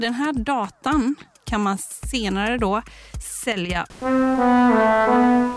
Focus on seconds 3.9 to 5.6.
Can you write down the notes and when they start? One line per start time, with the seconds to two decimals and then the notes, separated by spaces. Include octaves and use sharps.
4.02 C4
4.38 B3
4.72 A3
5.07 B3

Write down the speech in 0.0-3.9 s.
Den här datan kan man senare då sälja